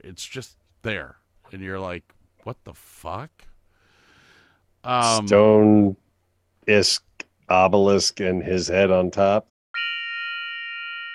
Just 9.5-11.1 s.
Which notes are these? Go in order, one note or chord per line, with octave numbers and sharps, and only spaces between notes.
F6 A#6 D7 D#7 F7 F#7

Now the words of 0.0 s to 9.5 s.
It's just there, and you're like, "What the fuck?" Um, Stone isk obelisk and his head on top.